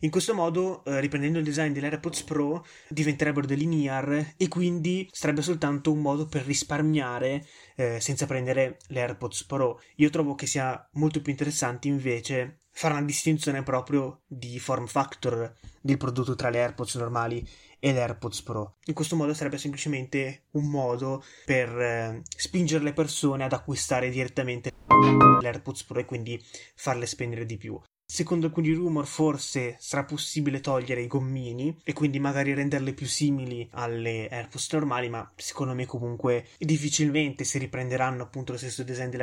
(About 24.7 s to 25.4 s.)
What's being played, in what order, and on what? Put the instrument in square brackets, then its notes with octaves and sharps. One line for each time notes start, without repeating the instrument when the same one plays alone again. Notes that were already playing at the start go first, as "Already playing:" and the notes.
[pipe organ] C3 G#3 C4 D#4 G#4 [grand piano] C6
[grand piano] D#6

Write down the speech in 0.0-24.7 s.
In questo modo, eh, riprendendo il design delle AirPods Pro, diventerebbero delle in ear e quindi sarebbe soltanto un modo per risparmiare eh, senza prendere le AirPods Pro. Io trovo che sia molto più interessante invece fare una distinzione proprio di form factor del prodotto tra le AirPods normali e le AirPods Pro. In questo modo sarebbe semplicemente un modo per eh, spingere le persone ad acquistare direttamente